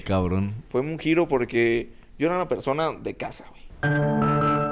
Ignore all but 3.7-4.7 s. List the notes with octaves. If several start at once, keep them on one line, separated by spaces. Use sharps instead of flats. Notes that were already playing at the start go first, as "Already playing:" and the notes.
D3 G6
A3
D3 E6
D3 E6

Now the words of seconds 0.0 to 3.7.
cabrón. Fue un giro porque yo era una persona de casa, güey.